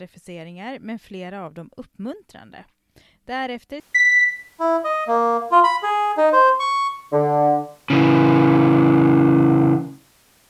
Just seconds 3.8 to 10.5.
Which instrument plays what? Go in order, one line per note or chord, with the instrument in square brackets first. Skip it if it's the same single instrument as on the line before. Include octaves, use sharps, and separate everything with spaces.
[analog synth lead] B6
[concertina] E4
D#5
A#3
F4
B5
G#4
D#4
C5
C#6
[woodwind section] D3
[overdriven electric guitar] C#3 E3